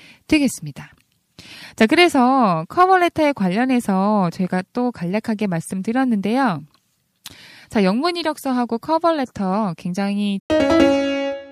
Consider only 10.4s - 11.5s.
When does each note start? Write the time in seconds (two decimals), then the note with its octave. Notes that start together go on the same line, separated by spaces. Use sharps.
10.50 D#4
10.60 C#4
10.70 E4
10.80 C#4